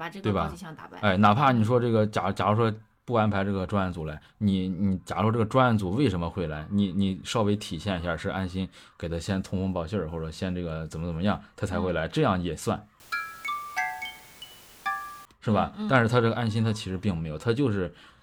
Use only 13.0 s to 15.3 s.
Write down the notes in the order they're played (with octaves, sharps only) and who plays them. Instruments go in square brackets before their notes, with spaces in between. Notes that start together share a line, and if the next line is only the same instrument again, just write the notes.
[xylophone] E6 F6 G#6 D7
D6 C#7
F#5 A5 G6 G#6 B6 C7
C#7 G7
F#7
G5 D6 G#6 A6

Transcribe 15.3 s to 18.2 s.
是吧？但是他这个安心，他其实并没有，他就是